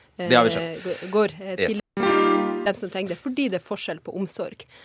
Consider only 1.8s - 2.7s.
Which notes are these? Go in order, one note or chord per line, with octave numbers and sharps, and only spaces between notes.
G3 A#3 D#4 F4 G4